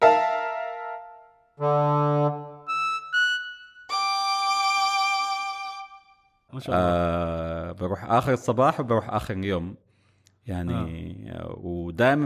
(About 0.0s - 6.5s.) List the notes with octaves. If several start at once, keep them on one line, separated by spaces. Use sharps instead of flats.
A#4 E5 F5 A5
D3
E6
F#6
G5 D6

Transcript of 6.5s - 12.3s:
ما شاء الله. آه بروح آخر الصباح وبروح آخر اليوم. يعني آه. ودائما